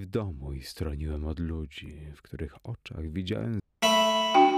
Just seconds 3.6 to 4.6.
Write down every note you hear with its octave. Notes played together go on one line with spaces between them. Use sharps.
A3 E5 B5
D4 F#4 G5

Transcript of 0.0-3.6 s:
w domu i stroniłem od ludzi, w których oczach widziałem